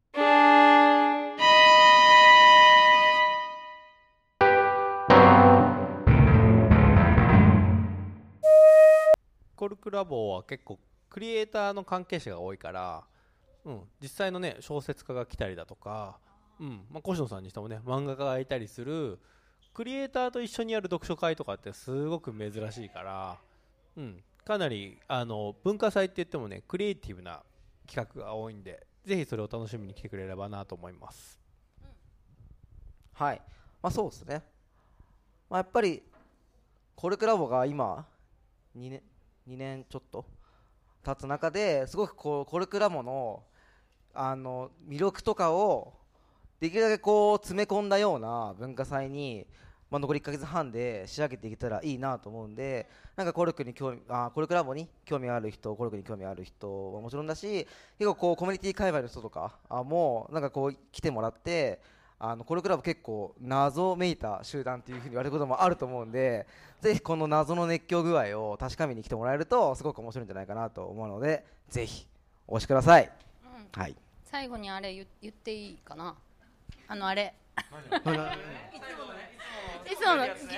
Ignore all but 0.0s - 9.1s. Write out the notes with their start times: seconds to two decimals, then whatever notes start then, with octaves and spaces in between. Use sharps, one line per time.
0.16 D4 G#4
1.41 D#5 B5
4.41 G4 B4
5.10 G2 F#3 B3 C4 C5 A#5
6.06 C#2 A2 C3 D#3
6.31 F2 A2
6.71 C#2 G#2 G#3 A3
6.96 E2 G3
7.17 A#1
7.32 F#2 A2 D3 G#3
8.44 D#5